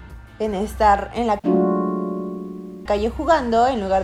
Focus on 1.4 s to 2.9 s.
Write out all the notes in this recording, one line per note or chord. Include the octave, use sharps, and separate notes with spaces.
F#3 G#3 A3 D4 F4 F#4